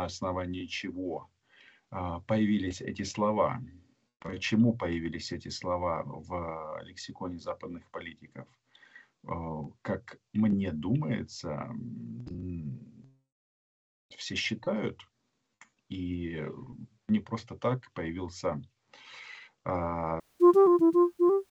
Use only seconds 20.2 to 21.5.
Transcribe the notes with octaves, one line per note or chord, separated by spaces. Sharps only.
F4
G4
F4
E4
F4
F4
G4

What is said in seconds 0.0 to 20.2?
основании чего а, появились эти слова. Почему появились эти слова в лексиконе западных политиков? А, как мне думается, все считают, и не просто так появился а,